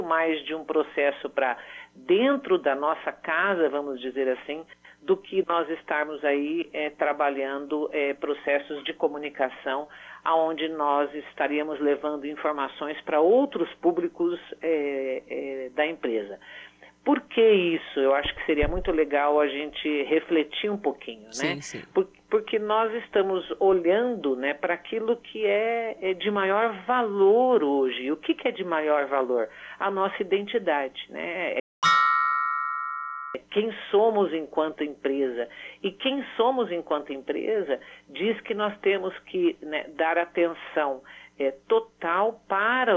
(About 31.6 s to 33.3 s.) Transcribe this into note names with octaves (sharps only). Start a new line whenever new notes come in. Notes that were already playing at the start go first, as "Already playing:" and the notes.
C6 D6 E6 F6 A#6 C#7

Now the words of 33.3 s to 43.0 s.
É quem somos enquanto empresa. E quem somos enquanto empresa diz que nós temos que né, dar atenção é, total para